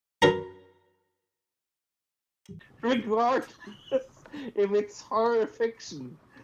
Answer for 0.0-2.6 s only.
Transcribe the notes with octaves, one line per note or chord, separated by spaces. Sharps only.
F#2 A#4 B4 A#5